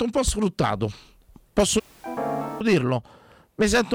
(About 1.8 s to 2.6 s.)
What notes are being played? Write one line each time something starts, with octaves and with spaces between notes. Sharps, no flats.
B3 E4 G5
D3 A3 A#3 C4 C#4
D#4 A4